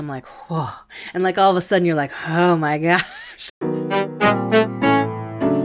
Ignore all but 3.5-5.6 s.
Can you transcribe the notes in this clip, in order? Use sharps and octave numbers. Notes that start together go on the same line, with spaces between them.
D#3 F#3 B3
G3
A#2 G3 G#3 C4
A3
A2 E3 A3 C#4
C#3 F#3 A3 D4